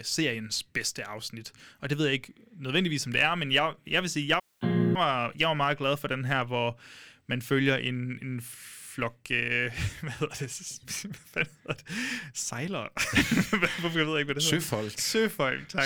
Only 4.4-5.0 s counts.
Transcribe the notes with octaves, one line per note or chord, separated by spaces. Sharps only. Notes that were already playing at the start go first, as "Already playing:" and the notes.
A#2 F3 G#3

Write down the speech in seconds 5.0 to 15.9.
var, jeg var meget glad for den her, hvor man følger en, en flok, øh, hvad hedder det, hvad hedder det? sejlere. Hvorfor jeg ved ikke, hvad det hedder? Søfolk. Søfolk, tak.